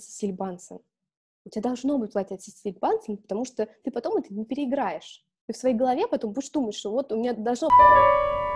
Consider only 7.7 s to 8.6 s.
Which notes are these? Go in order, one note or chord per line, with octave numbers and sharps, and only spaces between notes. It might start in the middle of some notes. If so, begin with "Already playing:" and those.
Already playing: B5
D5
D5
C#5